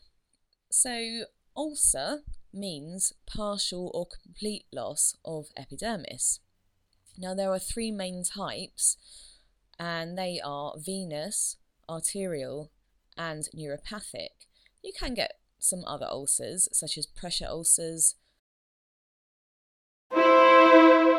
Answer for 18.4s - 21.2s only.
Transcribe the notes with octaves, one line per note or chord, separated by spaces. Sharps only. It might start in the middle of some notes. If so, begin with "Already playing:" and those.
E4 C5